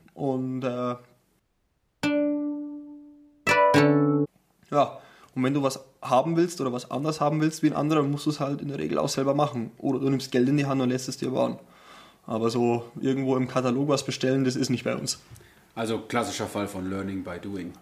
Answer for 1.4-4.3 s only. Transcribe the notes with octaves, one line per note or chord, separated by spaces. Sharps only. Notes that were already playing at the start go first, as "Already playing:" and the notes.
D4
B4 D5 E5
D3 C#4 A4